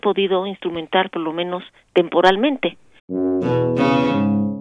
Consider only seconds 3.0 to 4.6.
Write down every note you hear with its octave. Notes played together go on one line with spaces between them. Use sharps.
F#2
E2 B2
C#3
G#2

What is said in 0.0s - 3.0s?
podido instrumentar por lo menos temporalmente